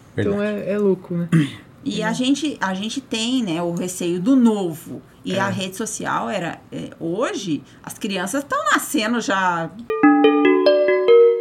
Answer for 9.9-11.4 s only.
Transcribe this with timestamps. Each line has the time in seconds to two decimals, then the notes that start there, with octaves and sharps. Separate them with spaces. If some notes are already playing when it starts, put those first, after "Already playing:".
Already playing: A4
10.03 D4
10.24 A4
10.45 F#4
10.66 D5
10.88 F#4
11.08 A#4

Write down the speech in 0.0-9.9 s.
Então é, é louco, né? E a gente, a gente tem, né, o receio do novo. E É. a rede social era. é, hoje, as crianças estão nascendo já.